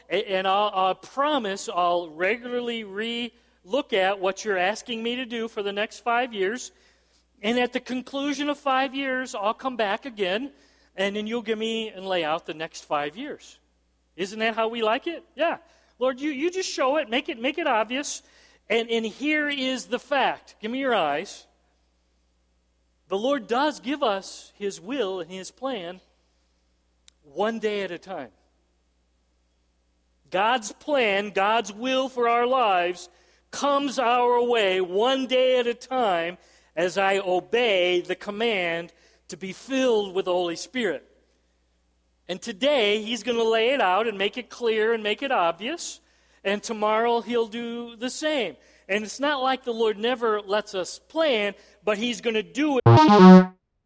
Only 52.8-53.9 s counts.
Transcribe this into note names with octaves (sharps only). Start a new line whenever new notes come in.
A#2
D#4
G#3
F#3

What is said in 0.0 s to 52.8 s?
And I'll, I'll promise I'll regularly re look at what you're asking me to do for the next five years. And at the conclusion of five years, I'll come back again and then you'll give me and lay out the next five years. Isn't that how we like it? Yeah. Lord, you, you just show it, make it, make it obvious. And, and here is the fact. Give me your eyes. The Lord does give us His will and His plan one day at a time. God's plan, God's will for our lives comes our way one day at a time as I obey the command to be filled with the Holy Spirit. And today, he's going to lay it out and make it clear and make it obvious. And tomorrow, he'll do the same. And it's not like the Lord never lets us plan, but he's going to do